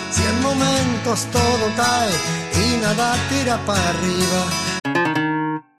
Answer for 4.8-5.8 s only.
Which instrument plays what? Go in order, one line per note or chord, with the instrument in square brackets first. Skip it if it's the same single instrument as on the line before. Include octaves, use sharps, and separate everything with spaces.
[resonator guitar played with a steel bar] C#3
F3
D#3
D#3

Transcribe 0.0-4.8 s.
si en momentos todo cae y nada tira para arriba.